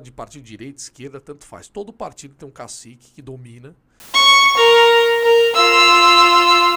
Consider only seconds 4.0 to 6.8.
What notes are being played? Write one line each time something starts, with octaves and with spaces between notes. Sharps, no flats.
C#6
A#4
A#4
F4 E6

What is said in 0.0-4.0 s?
de partido de direita, esquerda, tanto faz. Todo partido tem um cacique que domina.